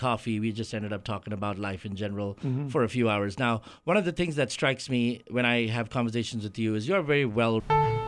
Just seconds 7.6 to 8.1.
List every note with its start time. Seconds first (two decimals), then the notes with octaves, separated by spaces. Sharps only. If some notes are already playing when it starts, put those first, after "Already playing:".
7.69 D3 A4
7.86 A#2